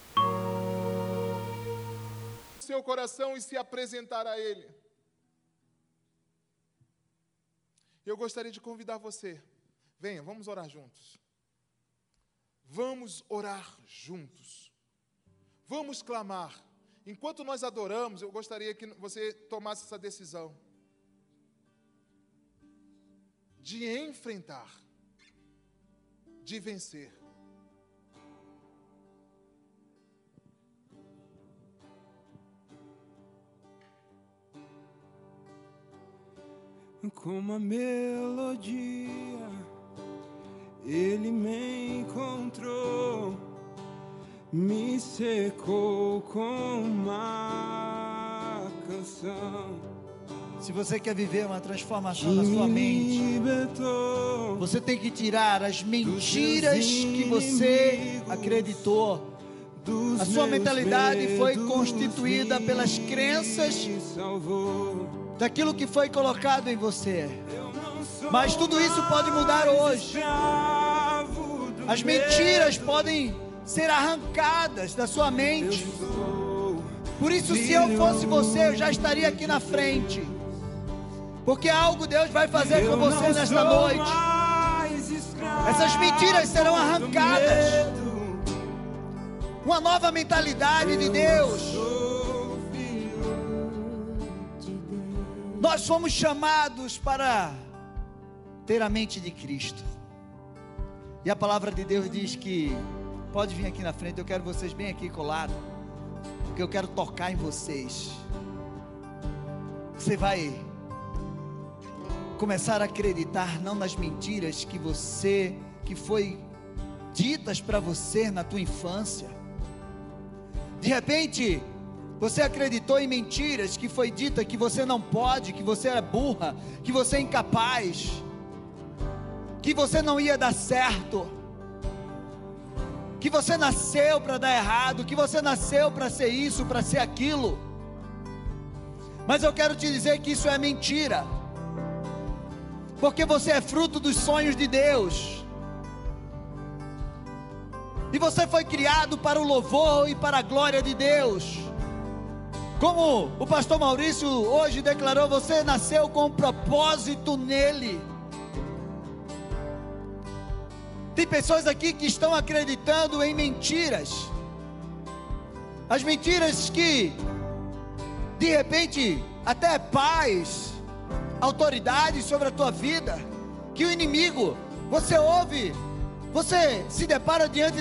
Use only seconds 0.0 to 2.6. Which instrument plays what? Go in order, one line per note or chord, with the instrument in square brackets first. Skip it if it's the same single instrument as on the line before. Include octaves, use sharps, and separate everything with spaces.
[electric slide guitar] A2 [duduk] F#3 [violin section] A#4 [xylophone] C#6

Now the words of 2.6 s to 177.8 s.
seu coração e se apresentar a Ele. Eu gostaria de convidar você. Venha, vamos orar juntos. Vamos orar juntos. Vamos clamar. Enquanto nós adoramos, eu gostaria que você tomasse essa decisão de enfrentar, de vencer. Como a melodia, ele me encontrou, me secou com uma canção se você quer viver uma transformação na sua mente, você tem que tirar as mentiras que você acreditou. A sua mentalidade foi constituída pelas crenças daquilo que foi colocado em você. Mas tudo isso pode mudar hoje. As mentiras podem ser arrancadas da sua mente. Por isso, se eu fosse você, eu já estaria aqui na frente. Porque algo Deus vai fazer com você nesta noite. Essas mentiras serão arrancadas. Uma nova mentalidade de Deus. Nós fomos chamados para ter a mente de Cristo. E a palavra de Deus diz que pode vir aqui na frente, eu quero vocês bem aqui colados, porque eu quero tocar em vocês. Você vai começar a acreditar não nas mentiras que você que foi ditas para você na tua infância. De repente, você acreditou em mentiras que foi dita que você não pode, que você é burra, que você é incapaz, que você não ia dar certo, que você nasceu para dar errado, que você nasceu para ser isso, para ser aquilo. Mas eu quero te dizer que isso é mentira porque você é fruto dos sonhos de Deus. E você foi criado para o louvor e para a glória de Deus. Como o pastor Maurício hoje declarou, você nasceu com um propósito nele. Tem pessoas aqui que estão acreditando em mentiras. As mentiras que, de repente, até paz, autoridade sobre a tua vida, que o inimigo, você ouve, você se depara diante